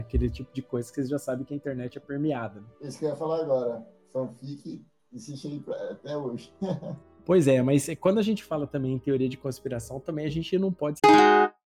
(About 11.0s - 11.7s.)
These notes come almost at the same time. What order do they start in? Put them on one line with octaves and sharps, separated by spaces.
G#4 D#4 G#3 F#4